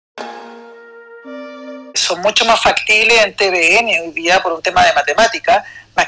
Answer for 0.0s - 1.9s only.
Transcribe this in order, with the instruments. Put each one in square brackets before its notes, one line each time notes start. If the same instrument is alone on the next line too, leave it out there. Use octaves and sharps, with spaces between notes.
[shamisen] A#3 F4 G#4 [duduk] A#4
[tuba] C4 [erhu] D5